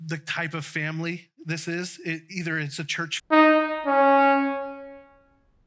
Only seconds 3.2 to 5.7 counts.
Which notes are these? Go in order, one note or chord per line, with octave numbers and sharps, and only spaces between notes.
D#4
C#4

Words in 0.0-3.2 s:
the type of family this is, it, either it's a church